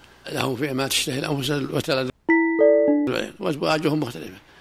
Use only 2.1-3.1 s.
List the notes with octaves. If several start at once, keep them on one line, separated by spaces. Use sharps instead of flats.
E4 B6
A4 D5
D4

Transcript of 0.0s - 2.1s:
له فيها ما تشتهي الأنفس وتلد